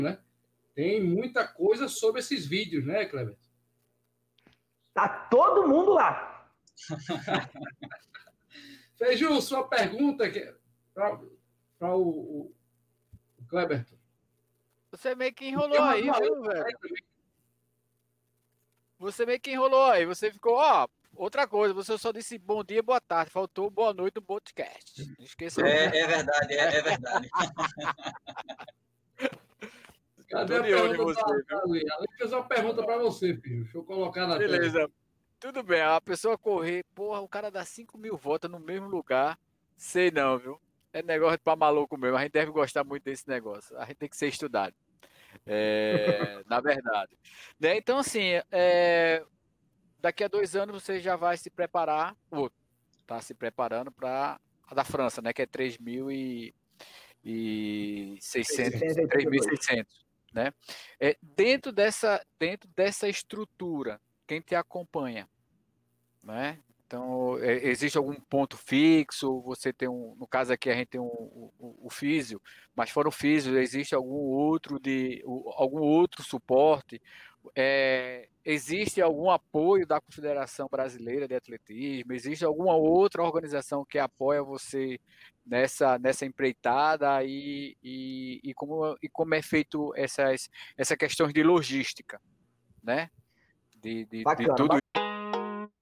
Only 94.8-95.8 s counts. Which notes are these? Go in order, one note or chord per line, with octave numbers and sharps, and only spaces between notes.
G#3 G#4 B4
F#4 A#4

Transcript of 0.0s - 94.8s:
né? Tem muita coisa sobre esses vídeos, né, Kleber? Tá todo mundo lá. Feiju, sua pergunta para o, o, o Kleberton. Você meio que enrolou aí, viu, velho? Você meio que enrolou aí. Você ficou, ó, outra coisa, você só disse bom dia, boa tarde. Faltou boa noite no podcast. Não esqueça. É, é verdade, é, é verdade. Cadê a pergunta você, pra, Ali? Ali fez uma pergunta para você, filho. Deixa eu colocar na Beleza. Tela. Tudo bem, a pessoa correr, porra, o cara dá 5 mil voltas no mesmo lugar. Sei não, viu? É negócio para maluco mesmo. A gente deve gostar muito desse negócio. A gente tem que ser estudado. É, na verdade. Né? Então, assim, é, daqui a dois anos você já vai se preparar, ou tá se preparando para a da França, né? Que é 3.600. 3.600, né? É, dentro, dessa, dentro dessa estrutura, quem te acompanha, né? Então, é, existe algum ponto fixo? Você tem um, no caso aqui a gente tem um, o, o físio, mas fora o físio, existe algum outro de algum outro suporte? É, existe algum apoio da Confederação Brasileira de Atletismo? Existe alguma outra organização que apoia você nessa, nessa empreitada e, e, e, como, e como é feito essas, essa questões de logística, né? De, de, bacana, de tudo bacana.